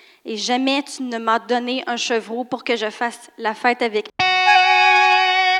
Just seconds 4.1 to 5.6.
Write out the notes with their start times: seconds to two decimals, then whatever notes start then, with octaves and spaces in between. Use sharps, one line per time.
4.20 F#4
4.46 G#5
4.55 F#5
4.65 G#5